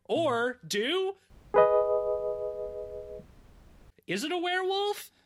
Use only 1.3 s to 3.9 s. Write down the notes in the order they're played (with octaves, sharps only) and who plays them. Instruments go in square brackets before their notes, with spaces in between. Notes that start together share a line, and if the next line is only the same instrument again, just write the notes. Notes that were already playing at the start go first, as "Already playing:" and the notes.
[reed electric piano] G#4 B4 D#5